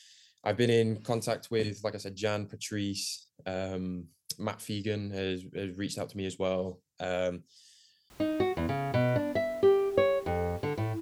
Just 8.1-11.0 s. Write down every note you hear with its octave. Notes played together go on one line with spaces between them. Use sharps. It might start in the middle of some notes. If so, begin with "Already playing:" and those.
D#4
F#4
E2
C#3
B2
D4
E5
G4
C#5
F2
D3
A2